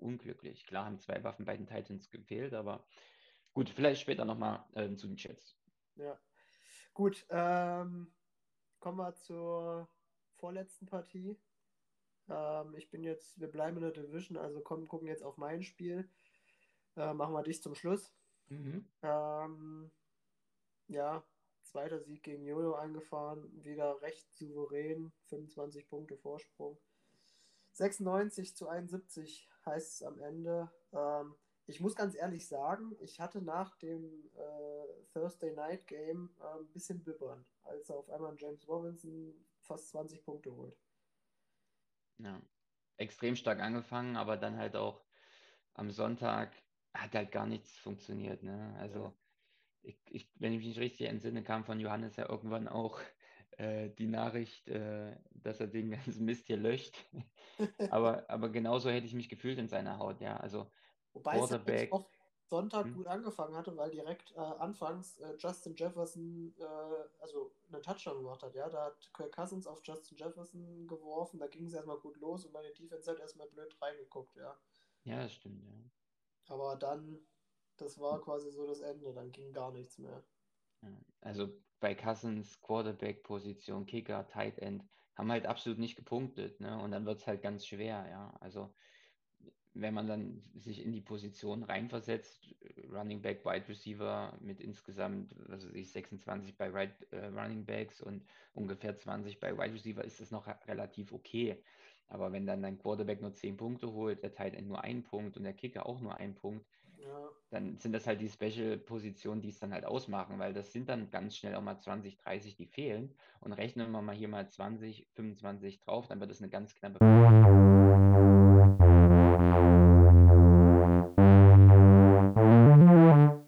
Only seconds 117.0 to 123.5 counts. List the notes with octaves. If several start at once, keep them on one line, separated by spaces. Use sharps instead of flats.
A2
A#2
A2
G2
F2
F2
F2
G2
A2
A#2
D3
F3
E3
D3